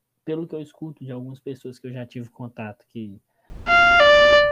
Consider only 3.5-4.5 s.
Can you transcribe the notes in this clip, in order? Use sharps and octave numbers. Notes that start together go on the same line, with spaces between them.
F5
D5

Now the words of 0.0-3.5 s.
pelo que eu escuto de algumas pessoas que eu já tive contato, que,